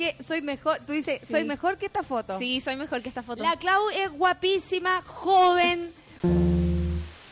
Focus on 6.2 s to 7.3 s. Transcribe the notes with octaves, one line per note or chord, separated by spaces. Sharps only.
D#2 F3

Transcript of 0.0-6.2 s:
que soy mejor. Tú dices, Sí. soy mejor que esta foto. Sí, soy mejor que esta foto. La Clau es guapísima, joven,